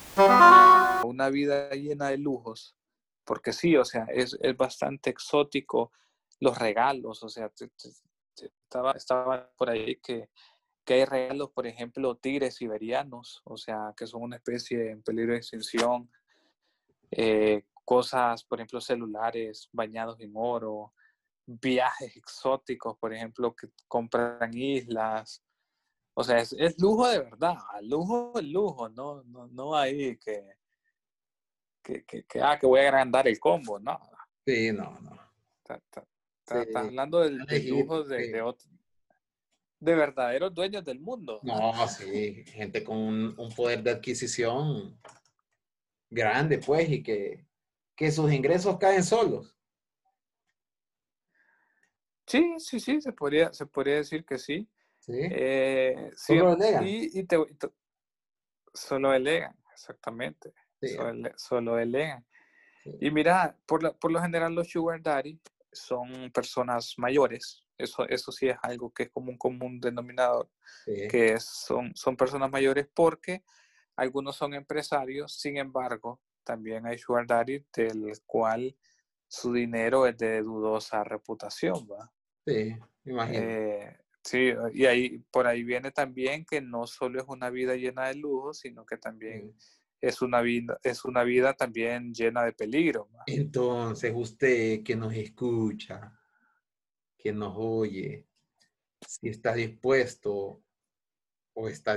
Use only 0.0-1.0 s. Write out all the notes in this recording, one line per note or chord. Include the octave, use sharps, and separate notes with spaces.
G3
B3
F4
F#4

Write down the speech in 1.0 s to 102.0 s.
una vida llena de lujos, porque sí, o sea, es, es bastante exótico los regalos, o sea, estaba, estaba por ahí que, que hay regalos, por ejemplo, tigres siberianos, o sea, que son una especie en peligro de extinción, eh, cosas, por ejemplo, celulares bañados en oro, viajes exóticos, por ejemplo, que compran islas. O sea, es, lujo de verdad, lujo es lujo, no, no, no hay que, que, que, ah, que voy a agrandar el combo, no. Sí, no, no. Estás hablando del, lujo de, de, de, verdaderos dueños del mundo. No, sí, gente con un, poder de adquisición grande, pues, y que, que sus ingresos caen solos. Sí, sí, sí, se podría, se podría decir que sí. Sí. Eh, solo elegan. Y, te, solo elegan, exactamente. Solo, elegan. Y mira, por, por lo general los sugar daddy son personas mayores. Eso, eso sí es algo que es como un común denominador, que son, son personas mayores porque algunos son empresarios, sin embargo, también hay sugar daddy del cual su dinero es de dudosa reputación, ¿va? Sí, imagino. Eh, sí, y ahí, por ahí viene también que no solo es una vida llena de lujo, sino que también es una vida, es una vida también llena de peligro. Entonces, usted que nos escucha, que nos oye, si está dispuesto o está